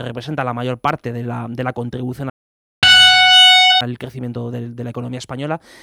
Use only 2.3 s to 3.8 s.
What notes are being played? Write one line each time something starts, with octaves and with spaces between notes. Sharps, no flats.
F#5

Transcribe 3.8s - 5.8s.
al crecimiento de, de la economía española